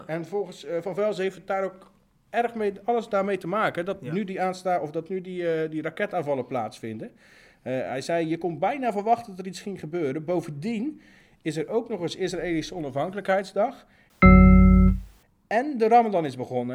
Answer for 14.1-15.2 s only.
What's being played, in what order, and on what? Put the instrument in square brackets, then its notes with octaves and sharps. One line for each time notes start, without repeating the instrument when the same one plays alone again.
[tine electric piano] G1 E2 F#3 E6 C7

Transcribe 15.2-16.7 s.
En de Ramadan is begonnen.